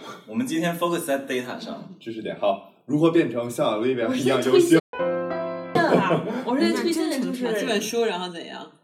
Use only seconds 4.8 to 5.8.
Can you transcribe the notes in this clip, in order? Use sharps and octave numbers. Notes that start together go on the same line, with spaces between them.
B4
G#2 F3 C4 C5
E4 E5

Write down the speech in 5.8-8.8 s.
啊，我是在推荐的就是这本，书，然后怎样？